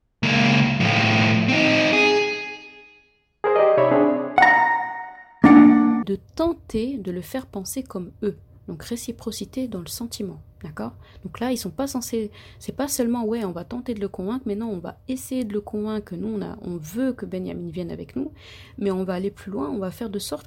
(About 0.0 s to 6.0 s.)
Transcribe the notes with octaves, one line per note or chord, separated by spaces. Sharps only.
C#2 A#3
A2 F3
C4 D#4
G#4
G#4 A#4 C5
G4 D5 D#5
C3 D#4 C#5 D5 E5 B5
C4 D4 G#4
F#5 A#5
A#3 D4 F#5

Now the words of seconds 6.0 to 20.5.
de tenter de le faire penser comme eux. Donc réciprocité dans le sentiment, d'accord? Donc là, ils sont pas censés, c'est pas seulement ouais, on va tenter de le convaincre, mais non, on va essayer de le convaincre nous on a, on veut que Benjamin vienne avec nous, mais on va aller plus loin, on va faire de sorte